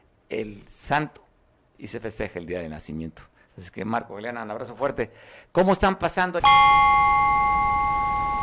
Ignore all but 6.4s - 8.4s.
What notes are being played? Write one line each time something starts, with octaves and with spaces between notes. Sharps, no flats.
G#5 C#6 C7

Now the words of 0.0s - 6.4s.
el santo y se festeja el día de nacimiento. Así que Marco, Elena, un abrazo fuerte. ¿Cómo están pasando